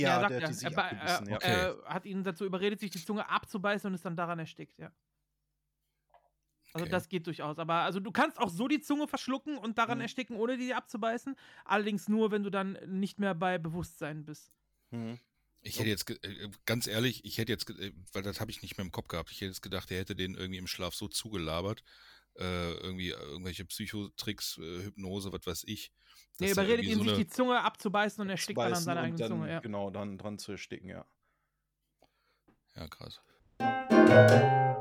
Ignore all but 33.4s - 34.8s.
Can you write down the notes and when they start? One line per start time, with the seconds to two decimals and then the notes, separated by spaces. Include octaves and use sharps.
33.60 C4
33.90 F3 A3 B3 D#4 F4 G4
34.07 D2 A2 C#3 B4 D#5 F#5
34.31 C3 C4 G#4 D5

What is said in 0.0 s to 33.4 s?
Ja, sagt der hat er. die sich er, abgebissen, er, ja. er hat ihn dazu überredet, sich die Zunge abzubeißen und ist dann daran erstickt, ja. Also Okay. das geht durchaus. Aber also du kannst auch so die Zunge verschlucken und daran Mhm. ersticken, ohne die abzubeißen. Allerdings nur, wenn du dann nicht mehr bei Bewusstsein bist. Hm. Ich hätte jetzt, ge- äh, ganz ehrlich, ich hätte jetzt, äh, weil das habe ich nicht mehr im Kopf gehabt, ich hätte jetzt gedacht, er hätte den irgendwie im Schlaf so zugelabert, äh, irgendwie äh, irgendwelche Psychotricks, äh, Hypnose, was weiß ich. Er er überredet ihn, so sich die Zunge abzubeißen und erstickt dann an seiner eigenen dann, Zunge. Ja. Genau, dann dran zu ersticken, ja. Ja, krass.